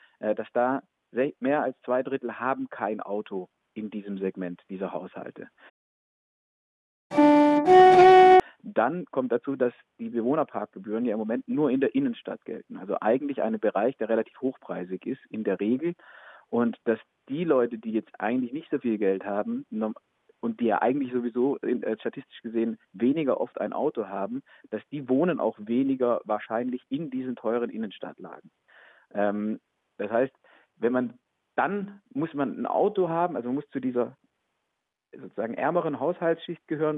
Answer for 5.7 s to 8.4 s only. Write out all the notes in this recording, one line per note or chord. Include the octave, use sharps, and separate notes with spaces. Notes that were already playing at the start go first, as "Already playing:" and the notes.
D4
F#4
F#4